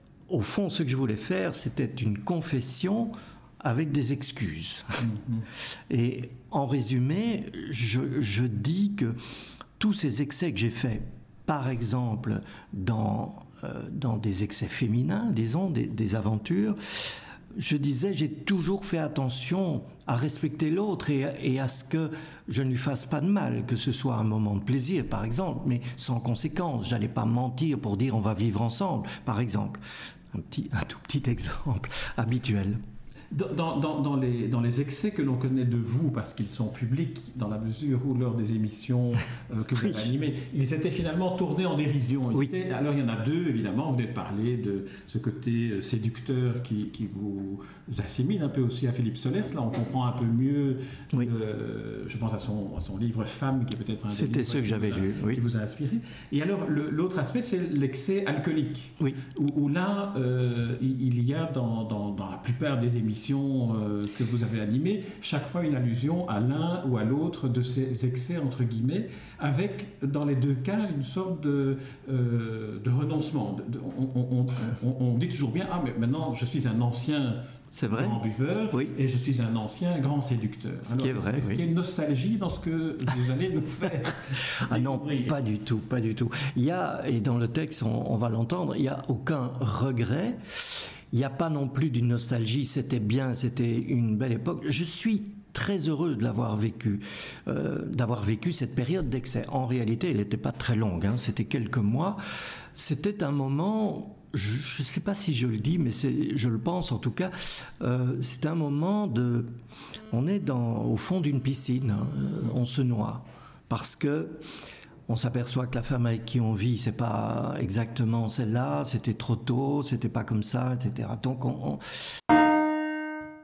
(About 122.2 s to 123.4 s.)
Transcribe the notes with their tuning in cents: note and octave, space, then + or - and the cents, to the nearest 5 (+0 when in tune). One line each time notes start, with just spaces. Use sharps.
D#4 -20 F5 +0